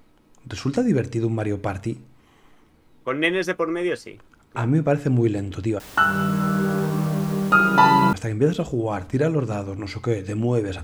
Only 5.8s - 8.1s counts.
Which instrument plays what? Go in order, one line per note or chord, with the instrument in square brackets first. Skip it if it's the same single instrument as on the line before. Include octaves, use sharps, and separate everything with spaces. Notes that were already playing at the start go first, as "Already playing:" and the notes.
[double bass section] G2 D#3 G3 [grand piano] E6 F#6
[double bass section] F#2 C#3 E3 G3 [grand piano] D#6 F6
[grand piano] A5 B5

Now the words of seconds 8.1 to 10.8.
Hasta que empiezas a jugar, tiras los dados, no sé qué, te mueves.